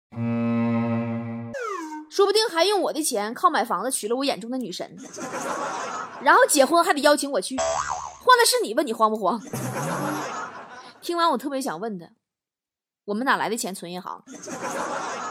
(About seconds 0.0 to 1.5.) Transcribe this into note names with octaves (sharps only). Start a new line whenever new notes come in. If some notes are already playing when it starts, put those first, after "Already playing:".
A#2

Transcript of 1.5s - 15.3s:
说不定还用我的钱靠买房子娶了我眼中的女神，然后结婚还得邀请我去，换的是你问你慌不慌？听完我特别想问他，我们哪来的钱存银行？